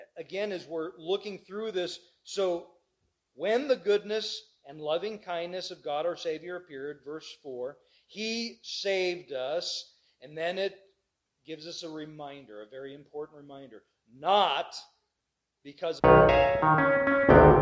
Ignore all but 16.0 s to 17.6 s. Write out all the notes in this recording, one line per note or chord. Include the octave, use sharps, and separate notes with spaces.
B1 D#3 B4 C#5
C#5 E5 F5 G#5 A#5
D#3
C#4
C#4
G#1 D2 C3 B3 G5